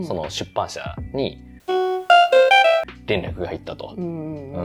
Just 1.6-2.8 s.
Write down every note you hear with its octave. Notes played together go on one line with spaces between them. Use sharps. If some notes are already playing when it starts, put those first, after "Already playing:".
F#4
F5
C5
G5
E5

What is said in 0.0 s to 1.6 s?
のその出版社に